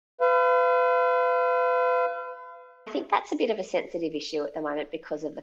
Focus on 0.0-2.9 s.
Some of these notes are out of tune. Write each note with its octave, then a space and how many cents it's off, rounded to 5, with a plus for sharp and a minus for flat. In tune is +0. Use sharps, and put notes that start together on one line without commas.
B4 +35 F5 -30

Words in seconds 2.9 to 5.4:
think that's a bit of a sensitive issue at the moment because of the